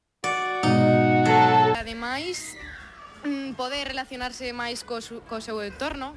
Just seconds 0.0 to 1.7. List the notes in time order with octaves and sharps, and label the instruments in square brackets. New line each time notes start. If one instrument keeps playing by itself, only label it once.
[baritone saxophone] F#4 [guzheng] D5
[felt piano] G#2 B2 [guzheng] D#4
[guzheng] F#3 [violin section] A4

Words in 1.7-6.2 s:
ademais mm, pode relacionarse máis co, su, co seu entorno,